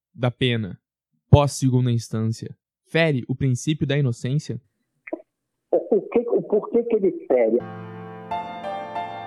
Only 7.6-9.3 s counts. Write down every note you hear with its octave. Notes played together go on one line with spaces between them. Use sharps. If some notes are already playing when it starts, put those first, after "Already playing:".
Already playing: A2 F3
F5 A5
D5 G5
F5 A5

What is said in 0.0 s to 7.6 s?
da pena pós segunda instância fere o princípio da inocência? O, que, o porquê que ele fere?